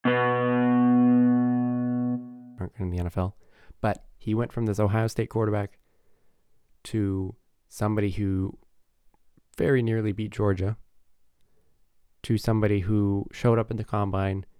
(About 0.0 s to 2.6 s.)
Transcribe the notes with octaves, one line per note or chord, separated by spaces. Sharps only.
B2 B3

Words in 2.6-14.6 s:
aren't in the NFL. But he went from this Ohio State quarterback to somebody who very nearly beat Georgia to somebody who showed up in the combine